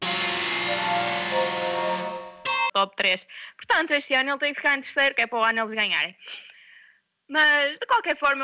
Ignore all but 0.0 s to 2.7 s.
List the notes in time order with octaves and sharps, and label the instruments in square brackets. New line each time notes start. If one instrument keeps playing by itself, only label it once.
[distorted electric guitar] F#3 F4
[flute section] D5 F5 A5
C5 D#5 A#5
[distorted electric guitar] C5 [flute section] A#5 C#6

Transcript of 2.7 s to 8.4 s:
top 3. Portanto, este ano ele tem que ficar em terceiro, que é para o ano eles ganharem. Mas de qualquer forma,